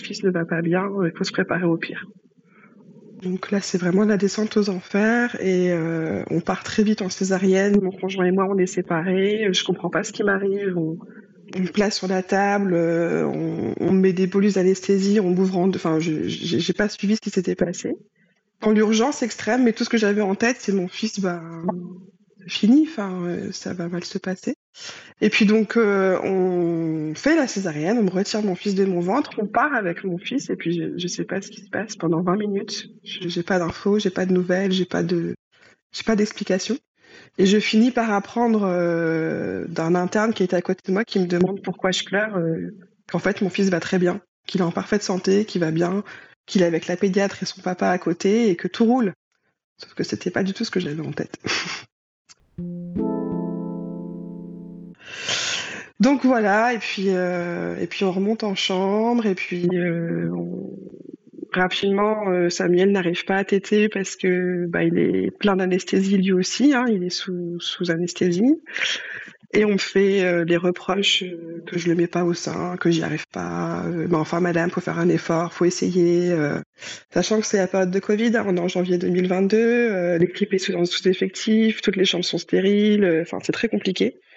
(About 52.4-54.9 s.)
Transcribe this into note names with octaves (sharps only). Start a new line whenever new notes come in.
F3
G#3 C4 E4 A4
F3